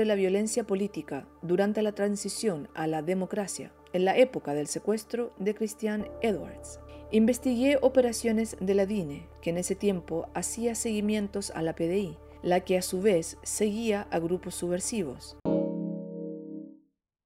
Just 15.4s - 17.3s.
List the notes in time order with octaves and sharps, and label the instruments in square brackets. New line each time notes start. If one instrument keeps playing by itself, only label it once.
[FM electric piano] F3 G#3 C#4 D#4 A#4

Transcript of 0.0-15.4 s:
la violencia política durante la transición a la democracia, en la época del secuestro de Christian Edwards. Investigué operaciones de la DINE, que en ese tiempo hacía seguimientos a la PDI, la que a su vez seguía a grupos subversivos.